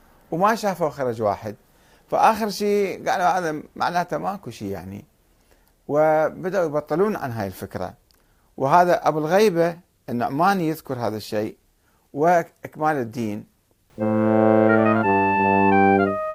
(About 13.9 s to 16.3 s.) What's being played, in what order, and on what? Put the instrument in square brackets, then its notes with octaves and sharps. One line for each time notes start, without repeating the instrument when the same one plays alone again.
[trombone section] A2 [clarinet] C5
[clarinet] A#4
D5
D#5
F5
[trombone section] G2 [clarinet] A5
[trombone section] G2
[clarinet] G5
F5
D#5